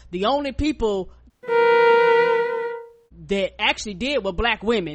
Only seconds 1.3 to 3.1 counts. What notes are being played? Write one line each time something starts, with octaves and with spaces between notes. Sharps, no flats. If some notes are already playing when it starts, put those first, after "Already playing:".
A#4 B4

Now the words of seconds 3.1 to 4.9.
that actually did were black women.